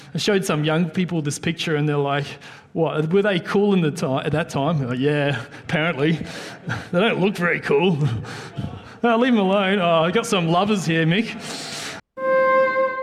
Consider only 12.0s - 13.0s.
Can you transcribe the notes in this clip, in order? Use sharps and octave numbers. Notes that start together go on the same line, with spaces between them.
C5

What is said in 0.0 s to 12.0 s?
I showed some young people this picture and they're like, what, were they cool in the time, at that time? Like, yeah, apparently. they don't look very cool. oh, leave them alone. Oh, I got some lovers here, Mick.